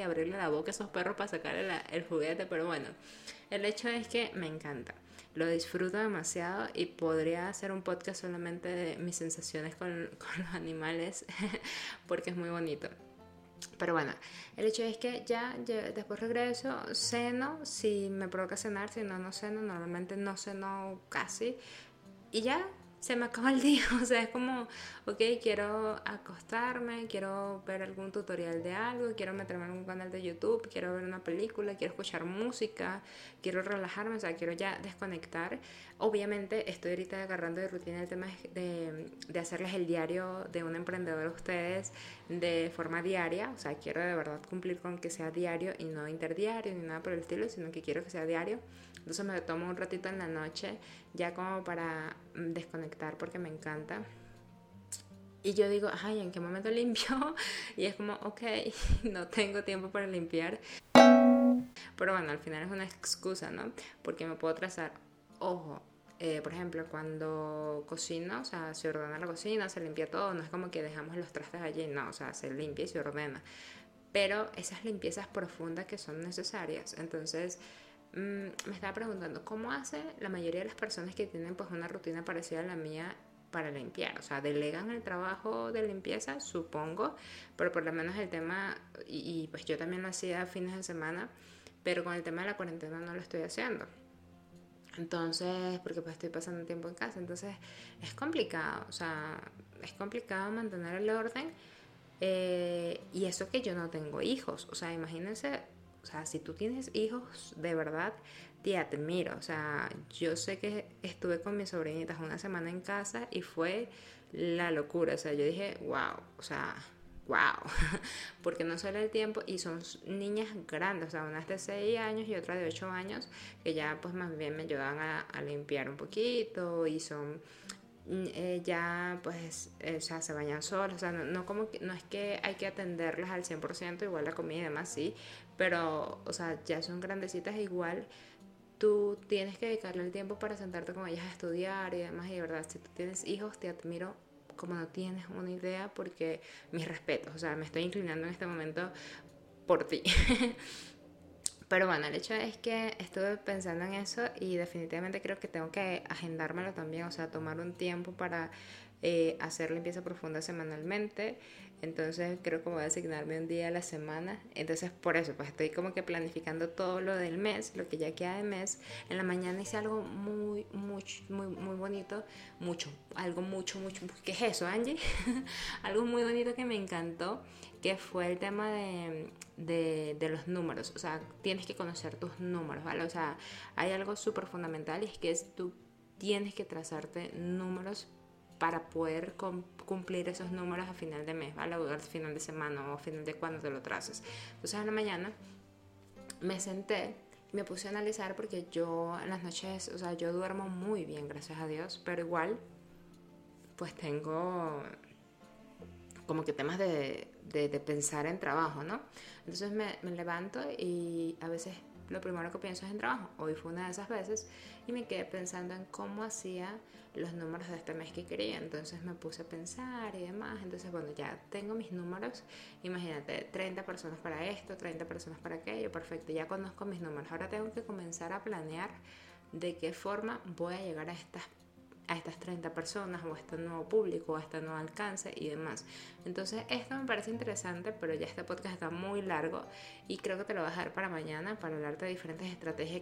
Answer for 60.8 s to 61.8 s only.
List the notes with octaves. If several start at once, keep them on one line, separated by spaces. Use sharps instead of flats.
B3 C#4 E5 G5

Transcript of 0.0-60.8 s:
y abrirle la boca a esos perros para sacarle el juguete, pero bueno, el hecho es que me encanta, lo disfruto demasiado y podría hacer un podcast solamente de mis sensaciones con, con los animales porque es muy bonito. Pero bueno, el hecho es que ya, después regreso, ceno, si me provoca cenar, si no, no ceno, normalmente no ceno casi. Y ya se me acaba el día, o sea, es como, ok, quiero acostarme, quiero ver algún tutorial de algo, quiero meterme en algún canal de YouTube, quiero ver una película, quiero escuchar música, quiero relajarme, o sea, quiero ya desconectar. Obviamente estoy ahorita agarrando de rutina el tema de, de hacerles el diario de un emprendedor a ustedes de forma diaria, o sea, quiero de verdad cumplir con que sea diario y no interdiario ni nada por el estilo, sino que quiero que sea diario. Entonces me tomo un ratito en la noche ya como para mm, porque me encanta. y yo digo, ay, ¿en qué momento limpio? Y es como, ok, no tengo tiempo para limpiar.